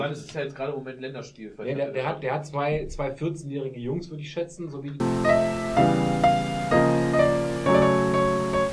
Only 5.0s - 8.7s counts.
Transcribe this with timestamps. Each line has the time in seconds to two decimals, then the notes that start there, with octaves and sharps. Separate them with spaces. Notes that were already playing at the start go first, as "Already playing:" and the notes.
Already playing: C3 F3 A3 C4
5.24 D#5
5.29 E5
5.77 C#3 E3 G3 B3 F5
6.24 F5
6.71 C#3 F3 A#3 D#5
7.13 D#5
7.19 D5
7.66 C#3 F#3 A3 C#5
7.74 D5
7.82 C#5
8.14 C#5
8.53 C#5